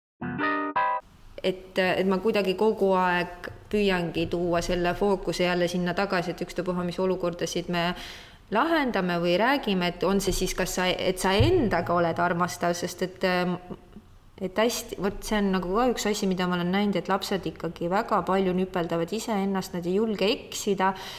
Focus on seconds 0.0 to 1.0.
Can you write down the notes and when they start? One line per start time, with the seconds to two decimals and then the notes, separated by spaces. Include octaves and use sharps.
0.21 C#2 F#2 F3 B3
0.39 D4 G4 A#4 B4 D5 D#5
0.76 C5 C#5 D#5 G5 B5 C6